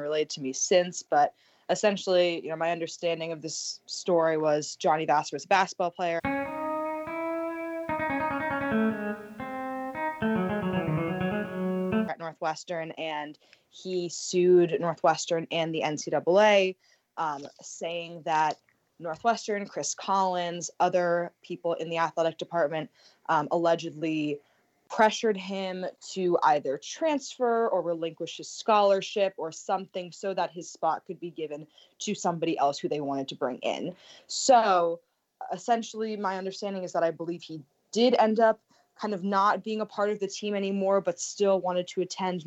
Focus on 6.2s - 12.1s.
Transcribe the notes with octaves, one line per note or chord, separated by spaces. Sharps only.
C#4
D#4
E4
D#4
D#4
C#4
D#4
C#4
D#4
C#4
C#4
A3
G#3
C4
D#4
A3
F#3
G#3
F#3
F#3
E3
D#3
E3
F#3
F#3
G#3
F#3
A3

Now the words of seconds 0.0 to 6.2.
relayed to me since, but essentially, you know, my understanding of this story was Johnny Vassar was a basketball player